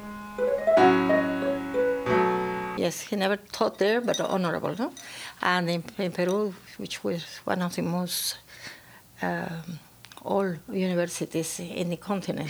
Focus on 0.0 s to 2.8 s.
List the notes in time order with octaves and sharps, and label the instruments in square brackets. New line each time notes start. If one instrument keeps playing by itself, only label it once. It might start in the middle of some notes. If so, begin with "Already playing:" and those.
Already playing: [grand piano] G#3
[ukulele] B4
C#5
D#5
E5
[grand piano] A2 F#3 C#4 F#4 [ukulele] F#5
[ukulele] D#5
C#5
B4
[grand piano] B2 F#3 A3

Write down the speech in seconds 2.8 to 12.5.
Yes, he never taught there, but honorable, no? And in, in Peru, which was one of the most um, all universities in the continent.